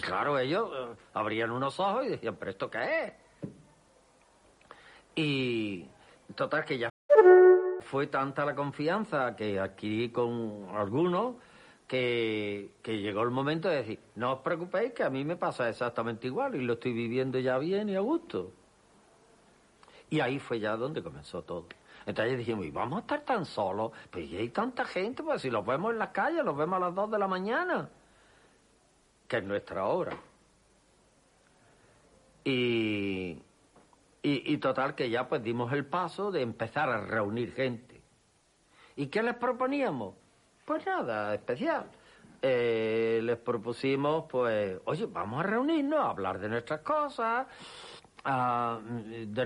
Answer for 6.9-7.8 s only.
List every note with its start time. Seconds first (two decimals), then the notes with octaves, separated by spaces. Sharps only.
7.10 D5
7.16 A4
7.23 F#4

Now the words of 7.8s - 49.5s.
fue tanta la confianza que adquirí con algunos que, llegó el momento de decir, no os preocupéis que a mí me pasa exactamente igual y lo estoy viviendo ya bien y a gusto. Y ahí fue ya donde comenzó todo. Entonces dijimos, ¿y vamos a estar tan solos? Pues ya hay tanta gente, pues si los vemos en las calles, los vemos a las dos de la mañana, que es nuestra hora. Y, y, y total que ya pues dimos el paso de empezar a reunir gente. ¿Y qué les proponíamos? Pues nada, especial. Eh, les propusimos, pues, oye, vamos a reunirnos, a hablar de nuestras cosas, de